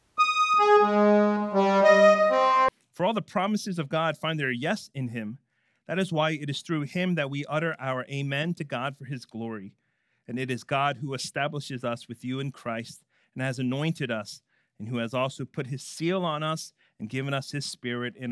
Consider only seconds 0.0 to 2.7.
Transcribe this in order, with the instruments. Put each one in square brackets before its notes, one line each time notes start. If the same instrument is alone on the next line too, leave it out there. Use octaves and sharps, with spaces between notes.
[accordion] D#6
G#4
G#3
G3
D#5
C4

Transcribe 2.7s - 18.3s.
For all the promises of God find their yes in him. That is why it is through him that we utter our amen to God for his glory. And it is God who establishes us with you in Christ and has anointed us, and who has also put his seal on us and given us his spirit in